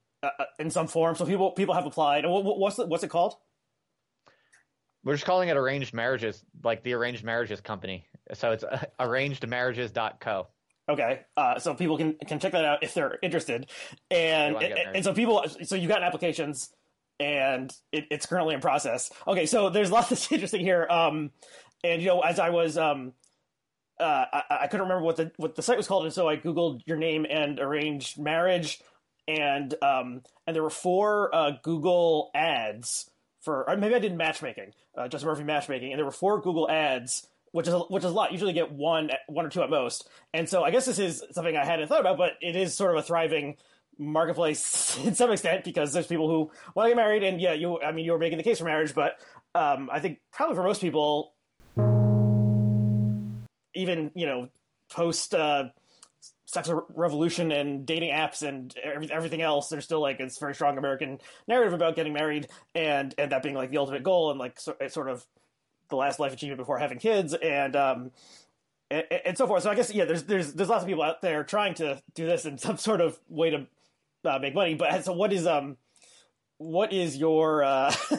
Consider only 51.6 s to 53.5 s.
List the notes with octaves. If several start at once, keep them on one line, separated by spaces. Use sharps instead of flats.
A#2 G#3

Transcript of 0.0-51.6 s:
uh, uh, in some form. So people people have applied. What's the, what's it called? We're just calling it arranged marriages, like the arranged marriages company. So it's uh, arrangedmarriages.co. Okay, uh, so people can can check that out if they're interested, and and, so people, so you got applications, and it, it's currently in process. Okay, so there's lots that's interesting here, um, and you know, as I was, um, uh, I, I couldn't remember what the what the site was called, and so I googled your name and arranged marriage, and um, and there were four uh, Google ads for maybe I did matchmaking, uh, Justin Murphy matchmaking, and there were four Google ads, which is a, which is a lot. Usually get one one or two at most, and so I guess this is something I hadn't thought about, but it is sort of a thriving marketplace in some extent because there's people who want to get married, and yeah, you I mean you were making the case for marriage, but um, I think probably for most people,